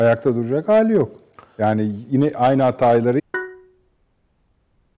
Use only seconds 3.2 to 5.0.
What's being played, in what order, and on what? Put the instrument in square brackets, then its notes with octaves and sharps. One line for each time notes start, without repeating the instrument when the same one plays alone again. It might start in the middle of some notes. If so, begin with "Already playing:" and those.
[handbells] F#4 B5 F#6 A#6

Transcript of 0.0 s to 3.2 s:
ayakta duracak hali yok. Yani yine aynı hataları